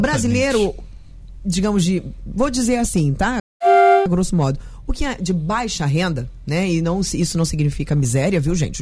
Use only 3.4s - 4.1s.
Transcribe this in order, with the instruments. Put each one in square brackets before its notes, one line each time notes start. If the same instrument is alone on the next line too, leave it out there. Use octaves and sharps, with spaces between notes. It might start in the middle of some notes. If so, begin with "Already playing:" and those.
[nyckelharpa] G4 [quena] F5